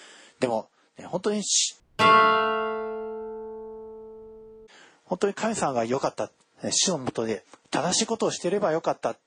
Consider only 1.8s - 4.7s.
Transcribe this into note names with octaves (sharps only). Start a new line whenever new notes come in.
A3 E5 F5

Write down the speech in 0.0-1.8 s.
でも、ね本当に、